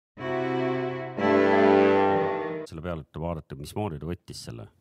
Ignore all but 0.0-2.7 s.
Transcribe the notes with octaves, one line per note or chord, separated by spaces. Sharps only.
C3 E4 F#4
G2 A3 E4 A4
D#3 E3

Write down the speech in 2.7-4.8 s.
selle peale, et vaadata, mismoodi ta võttis selle.